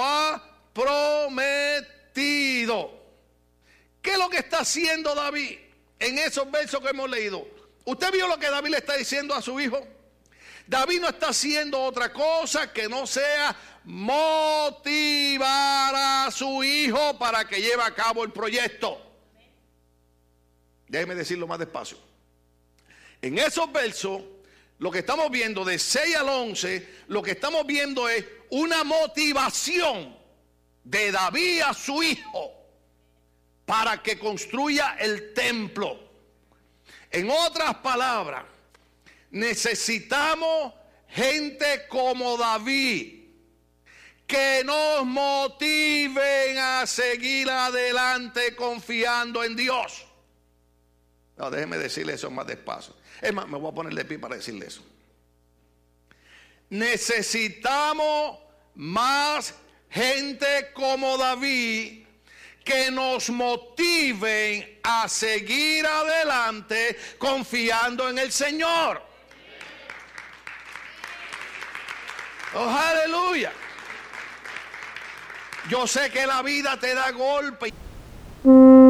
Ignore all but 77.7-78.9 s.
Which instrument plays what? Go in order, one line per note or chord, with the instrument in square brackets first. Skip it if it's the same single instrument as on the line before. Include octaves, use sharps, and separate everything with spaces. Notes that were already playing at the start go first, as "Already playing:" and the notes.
[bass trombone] C4